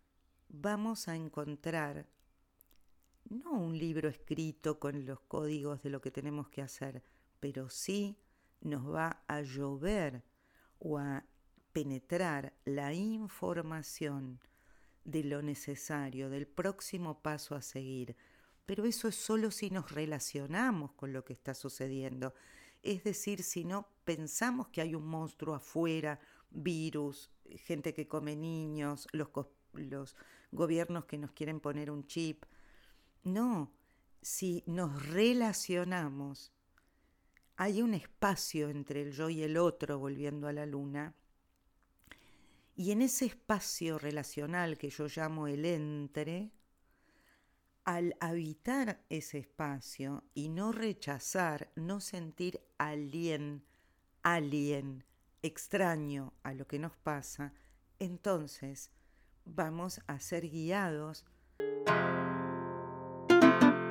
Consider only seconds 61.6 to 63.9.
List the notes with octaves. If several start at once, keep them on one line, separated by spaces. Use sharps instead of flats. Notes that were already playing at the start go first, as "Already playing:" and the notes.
Already playing: D3 G#4
F2 C3 F3 G#3
F4
C3 F3 A3 C4 E4
B3 D4